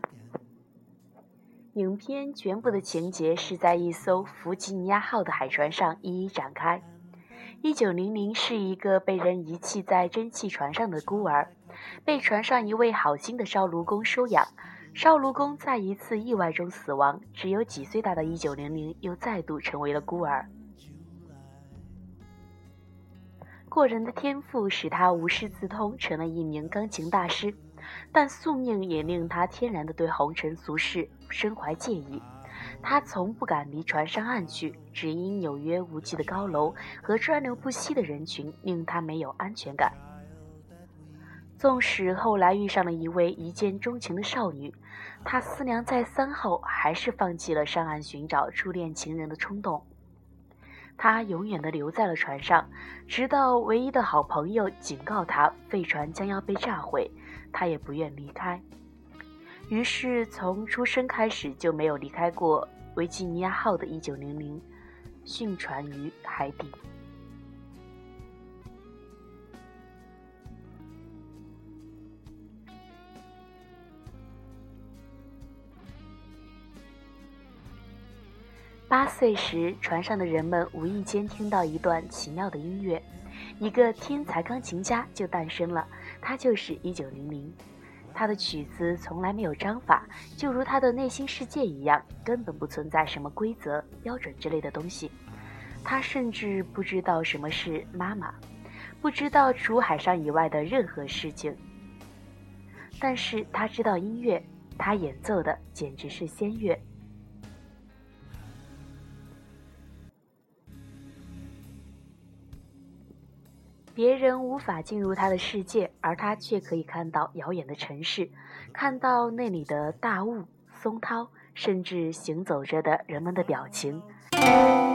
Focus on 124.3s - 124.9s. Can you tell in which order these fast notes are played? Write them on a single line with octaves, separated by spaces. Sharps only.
F4 D4 C4 B3